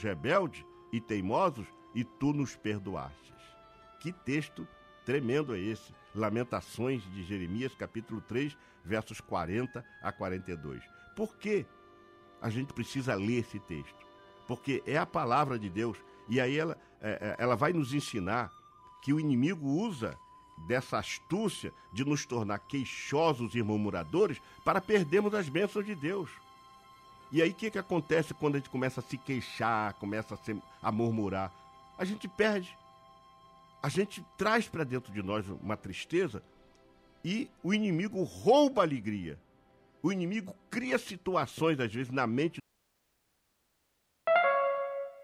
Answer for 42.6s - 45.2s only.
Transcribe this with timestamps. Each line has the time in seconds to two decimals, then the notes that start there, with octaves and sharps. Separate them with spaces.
44.27 E5
44.36 F5
44.44 C#5